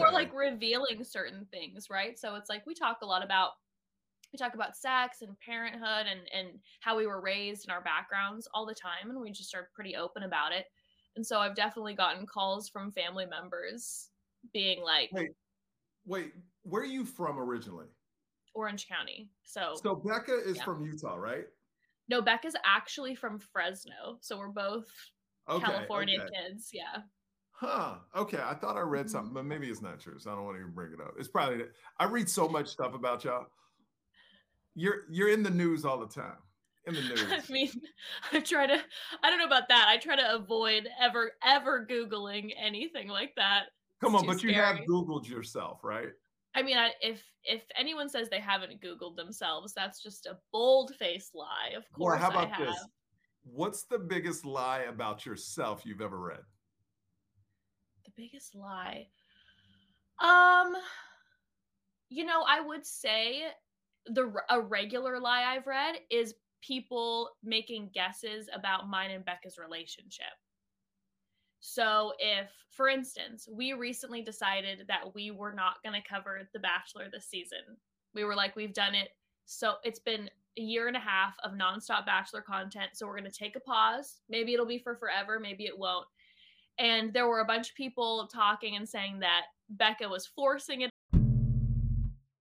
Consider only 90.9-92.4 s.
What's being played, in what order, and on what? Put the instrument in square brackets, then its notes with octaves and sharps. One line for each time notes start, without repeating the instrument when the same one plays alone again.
[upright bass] F1 A#2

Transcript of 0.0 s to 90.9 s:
or like revealing certain things right so it's like we talk a lot about we talk about sex and parenthood and and how we were raised and our backgrounds all the time and we just are pretty open about it and so i've definitely gotten calls from family members being like Wait. Wait, where are you from originally? orange county so, So Becca is Yeah. from Utah, right? No becca's actually from fresno so we're both Okay. california okay. kids yeah Huh. Okay. I thought I read something, mm-hmm. but maybe it's not true. So I don't want to even bring it up. It's probably I read so much stuff about y'all. You're you're in the news all the time. In the news. I mean, I try to, I don't know about that. I try to avoid ever, ever Googling anything like that. Come on, but you have. Googled yourself, right? I mean, I, if if anyone says they haven't Googled themselves, that's just a bold faced lie. Of course, how I about have. this? What's the biggest lie about yourself you've ever read? The biggest lie. Um, you know, I would say the a regular lie I've read is people making guesses about mine and Becca's relationship. So, if, for instance, we recently decided that we were not going to cover The Bachelor this season, we were like, we've done it. So, it's been a year and a half of nonstop Bachelor content. So, we're going to take a pause. Maybe it'll be for forever, maybe it won't. And there were a bunch of people talking and saying that Becca was forcing it